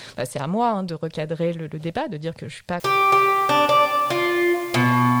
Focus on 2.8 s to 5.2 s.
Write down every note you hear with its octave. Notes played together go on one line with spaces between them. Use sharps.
G4
G4
D4
D5
F4
B2